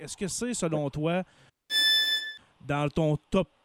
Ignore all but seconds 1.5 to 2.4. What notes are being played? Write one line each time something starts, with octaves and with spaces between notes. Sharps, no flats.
A6